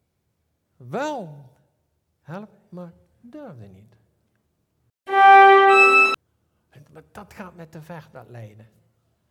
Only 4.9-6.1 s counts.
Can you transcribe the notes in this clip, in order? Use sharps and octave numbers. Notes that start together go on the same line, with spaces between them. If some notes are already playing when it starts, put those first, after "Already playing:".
G4
E6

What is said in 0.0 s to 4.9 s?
wel helpen, maar durfde niet.